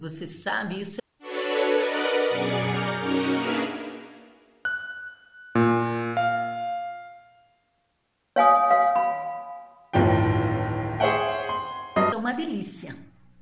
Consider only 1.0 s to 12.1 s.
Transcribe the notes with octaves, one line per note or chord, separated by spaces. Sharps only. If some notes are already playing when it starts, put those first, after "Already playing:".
D4 F#4 A4 B4 C#5
A#4 B4 D5 D#5 F#5
F#2 B2 G#4 D5 G#5 C#7
A#5 D6 F6 G6
C#4 D#4 F#4 A#4
A#3 D4 G#4 B4 E5 F5
F#6
A#2
F5
C#5 F5 G#5 D#6
F5
B5
D1 G1 A2 D#3 F3 G5
G#4 C5 C#5 E5 F#5 G5
C6
G2 F#3 D#5 D#6 C7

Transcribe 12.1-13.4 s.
é uma delícia.